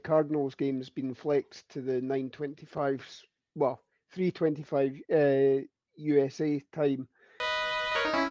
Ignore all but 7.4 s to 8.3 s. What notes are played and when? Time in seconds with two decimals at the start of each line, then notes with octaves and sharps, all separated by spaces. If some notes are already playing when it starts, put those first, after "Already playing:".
Already playing: B4 D#5
7.92 D#5
7.95 A#4 C#5
8.05 D#4
8.13 C#4 E4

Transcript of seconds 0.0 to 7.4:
Cardinals game has been flexed to the 9:25, well, 3:25 uh, USA time,